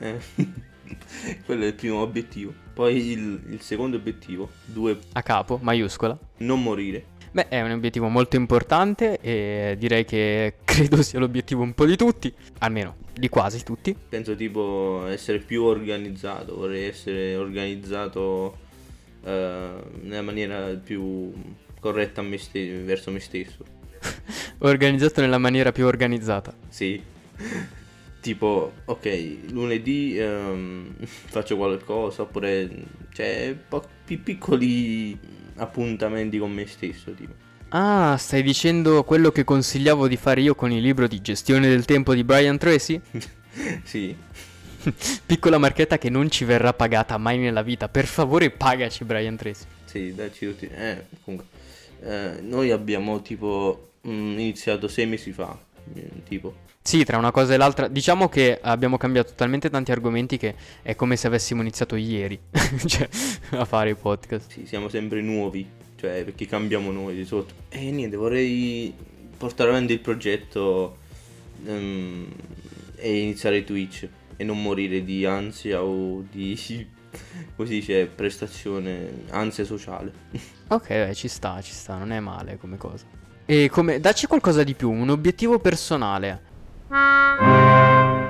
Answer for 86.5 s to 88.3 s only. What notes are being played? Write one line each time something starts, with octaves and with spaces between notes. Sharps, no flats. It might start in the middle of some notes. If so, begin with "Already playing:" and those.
C#4
G#2 C3 C5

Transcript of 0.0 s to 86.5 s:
Eh. Quello è il primo obiettivo. Poi il, il secondo obiettivo, due... A capo, maiuscola. Non morire. Beh, è un obiettivo molto importante e direi che credo sia l'obiettivo un po' di tutti, almeno di quasi tutti. Penso tipo essere più organizzato, vorrei essere organizzato uh, nella maniera più corretta me st- verso me stesso. organizzato nella maniera più organizzata. Sì tipo, ok, lunedì um, faccio qualcosa, oppure cioè po- piccoli appuntamenti con me stesso, tipo. Ah, stai dicendo quello che consigliavo di fare io con il libro di gestione del tempo di Brian Tracy? sì. Piccola marchetta che non ci verrà pagata mai nella vita. Per favore, pagaci Brian Tracy. Sì, dacci tutti. Eh, comunque. Eh, noi abbiamo tipo mm, iniziato sei mesi fa. Eh, tipo. Sì, tra una cosa e l'altra, diciamo che abbiamo cambiato talmente tanti argomenti che è come se avessimo iniziato ieri cioè, a fare i podcast. Sì, siamo sempre nuovi, cioè perché cambiamo noi di sotto. E niente, vorrei portare avanti il progetto um, e iniziare Twitch e non morire di ansia o di, come si dice, prestazione, ansia sociale. Ok, beh, ci sta, ci sta, non è male come cosa. E come, dacci qualcosa di più, un obiettivo personale.